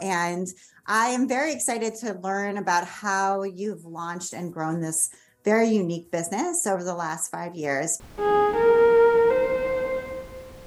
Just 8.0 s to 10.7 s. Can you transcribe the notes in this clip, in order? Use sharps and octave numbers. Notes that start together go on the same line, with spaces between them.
G#4
A#4
C5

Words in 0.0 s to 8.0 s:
And I am very excited to learn about how you've launched and grown this very unique business over the last five years.